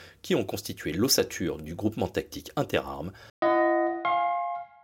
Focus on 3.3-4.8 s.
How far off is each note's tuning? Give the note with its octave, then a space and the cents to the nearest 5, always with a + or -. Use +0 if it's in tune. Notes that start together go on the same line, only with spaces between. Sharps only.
E4 +45 D#5 +0 F#5 +0
F5 +0 G#5 +0 C6 +40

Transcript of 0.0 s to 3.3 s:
qui ont constitué l'ossature du groupement tactique interarmes